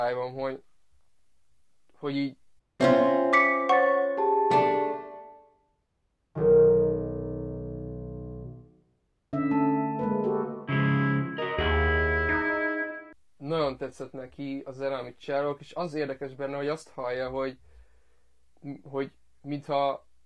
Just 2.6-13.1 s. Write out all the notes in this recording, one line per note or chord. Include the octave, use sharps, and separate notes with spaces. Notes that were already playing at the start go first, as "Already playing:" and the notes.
C4 C#4 F4 E5
D6 B6 C#7
C5 C#5 F#5 C#6 A6
G4 G#4 A5
A3 D4
B1 D#3
D3 C#4 E5
A3 A5
G#3 A#3 B4
F#4 G4 A4
C#3 F3 G#3 E4
F#4 A#4 D#5
D#2 E4 G#4 F#5
D#4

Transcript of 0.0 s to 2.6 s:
live-om, hogy, hogy így